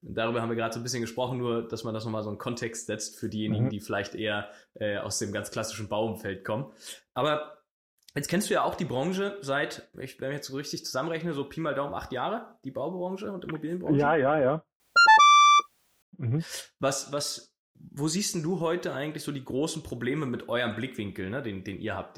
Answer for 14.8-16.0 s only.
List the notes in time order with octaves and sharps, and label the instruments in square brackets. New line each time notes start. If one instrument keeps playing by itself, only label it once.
[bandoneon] F6
A5
D6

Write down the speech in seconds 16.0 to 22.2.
Mhm. Was, was, wo siehst denn du heute eigentlich so die großen Probleme mit eurem Blickwinkel, ne, den, den ihr habt?